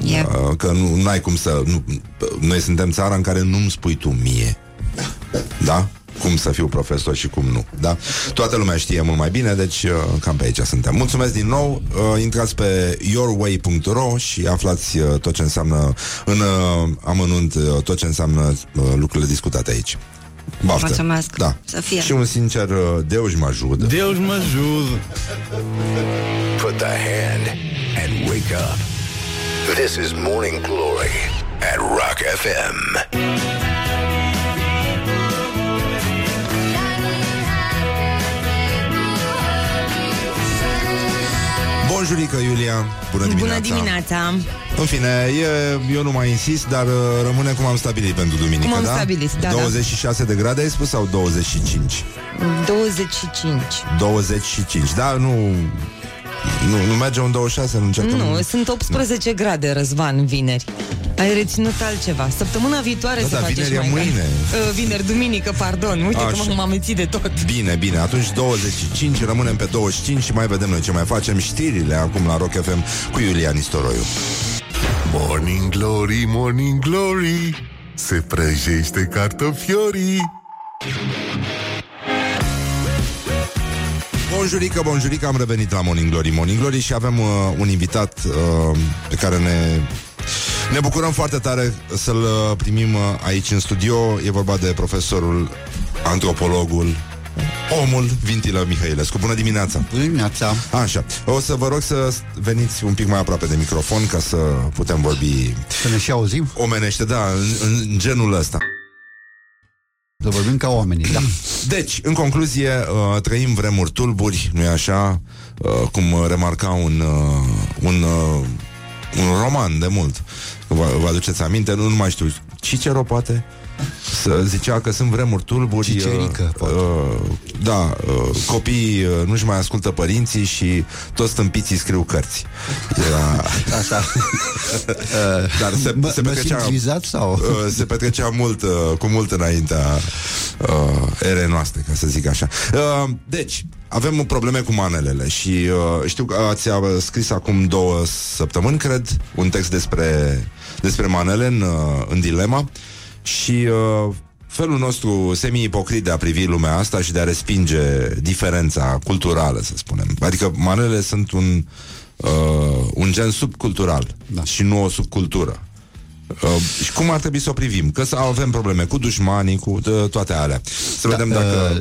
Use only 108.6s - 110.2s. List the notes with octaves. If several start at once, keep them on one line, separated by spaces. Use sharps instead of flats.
A6 A#6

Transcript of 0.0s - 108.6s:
E. Uh, că nu ai cum să... Nu, noi suntem țara în care nu-mi spui tu mie. Da? Cum să fiu profesor și cum nu. Da? Toată lumea știe mult mai bine, deci uh, cam pe aici suntem. Mulțumesc din nou. Uh, intrați pe yourway.ro și aflați uh, tot ce înseamnă în uh, amănunt uh, tot ce înseamnă uh, lucrurile discutate aici. Baftă. Mulțumesc. Da. Să fie. Și un sincer uh, Deus mă ajută. Deus mă ajută. Put the hand and wake up. This is Morning Glory at Rock FM. Bonjurică, Iulia. Bună dimineața. Bună dimineața! În fine, e, eu nu mai insist, dar uh, rămâne cum am stabilit pentru duminică, Cum am da? stabilit, da, da. 26 de grade ai spus sau 25? 25. 25, da, nu... Nu, nu merge un 26, nu încercăm... Nu, sunt 18 grade, Răzvan, vineri. Ai reținut altceva. Săptămâna viitoare Da, se da, face vineri și e mai mâine. grad. Uh, Vineri, duminică, pardon. Uite Așa. că m-am amețit de tot. Bine, bine, atunci 25, rămânem pe 25 și mai vedem noi ce mai facem. Știrile acum la Rock FM cu Iulia Nistoroiu. Morning Glory, Morning Glory se prăjește cartofiorii. Bonjurică, bonjurică, am revenit la Morning Glory Morning Glory și avem uh, un invitat uh, pe care ne ne bucurăm foarte tare să-l uh, primim uh, aici în studio. E vorba de profesorul, antropologul, omul Vintilă Mihailescu. Bună dimineața! Bună dimineața! Așa, o să vă rog să veniți un pic mai aproape de microfon ca să putem vorbi... Să ne și auzim? Omenește, da, în, în genul ăsta.